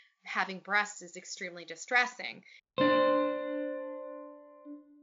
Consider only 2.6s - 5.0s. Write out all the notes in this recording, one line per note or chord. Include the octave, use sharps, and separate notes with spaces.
D4 C5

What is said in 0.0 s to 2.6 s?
having breasts is extremely distressing.